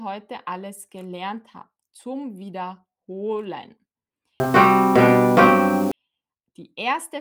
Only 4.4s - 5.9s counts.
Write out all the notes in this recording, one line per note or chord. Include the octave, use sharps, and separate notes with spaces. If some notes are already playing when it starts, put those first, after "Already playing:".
Already playing: C3
G3 C4 F#4
B2 G3 D4
G2 F#3 C4 G4